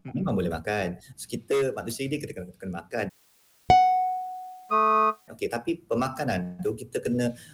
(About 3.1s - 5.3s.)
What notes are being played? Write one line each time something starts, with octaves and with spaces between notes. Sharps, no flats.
F#5
A3 D#6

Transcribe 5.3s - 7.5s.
Okey, tapi pemakanan tu kita kena